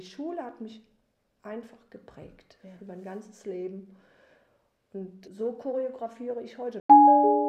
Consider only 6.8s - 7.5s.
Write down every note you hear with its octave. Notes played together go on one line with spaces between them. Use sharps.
D4 G#5
D5
G#4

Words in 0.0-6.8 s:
Schule hat mich einfach geprägt über mein ganzes Leben. Und so choreografiere ich heute